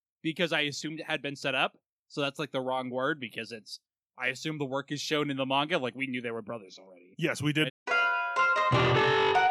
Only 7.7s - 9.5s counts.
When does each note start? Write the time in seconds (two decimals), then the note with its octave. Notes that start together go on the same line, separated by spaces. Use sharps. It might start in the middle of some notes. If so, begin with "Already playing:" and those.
7.87 B4 C#5 F5
8.36 C5 F6
8.56 C5 D#5
8.72 B2 D4 F4 G4 D5
8.96 G4 A4 A5
9.35 A#4 F#5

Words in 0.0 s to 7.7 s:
because I assumed it had been set up. So that's like the wrong word because it's, I assume the work is shown in the manga. Like we knew they were brothers already. Yes, we did Right.